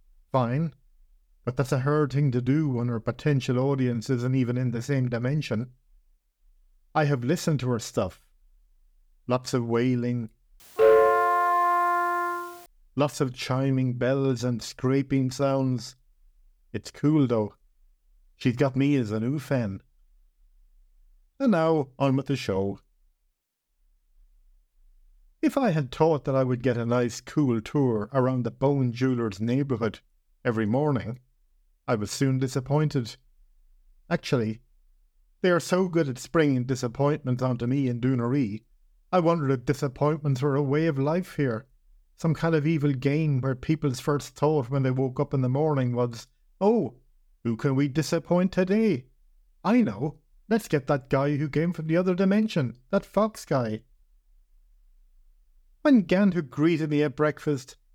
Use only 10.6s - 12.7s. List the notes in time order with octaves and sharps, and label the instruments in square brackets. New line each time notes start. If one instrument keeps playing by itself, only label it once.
[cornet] F4 [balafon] A4 C#5